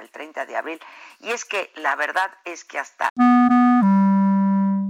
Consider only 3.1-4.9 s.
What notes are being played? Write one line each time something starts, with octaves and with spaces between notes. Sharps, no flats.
B3
B3
G3